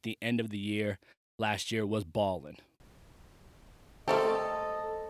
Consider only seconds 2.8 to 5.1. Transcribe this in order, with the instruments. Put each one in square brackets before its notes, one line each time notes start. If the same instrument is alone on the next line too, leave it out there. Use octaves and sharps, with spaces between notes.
[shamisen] G3 A3 G4 [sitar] A4 [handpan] A#4 C5 [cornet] D#5